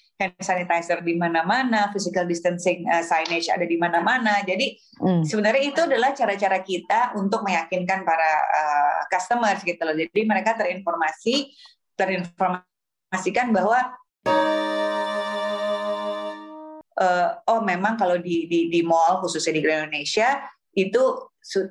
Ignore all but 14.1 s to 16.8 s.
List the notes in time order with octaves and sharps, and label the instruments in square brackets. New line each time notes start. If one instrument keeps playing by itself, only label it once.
[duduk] G#3 [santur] D#4 [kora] C#5 [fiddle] D5 A#5